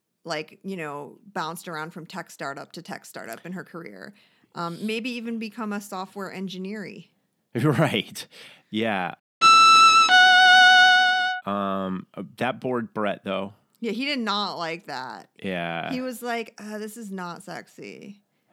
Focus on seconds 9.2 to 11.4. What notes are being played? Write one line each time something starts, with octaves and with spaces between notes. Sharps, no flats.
E6
F#5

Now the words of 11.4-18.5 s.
Um, that bored Brett though. yeah he did not like that Yeah. he was like uh, this is not sexy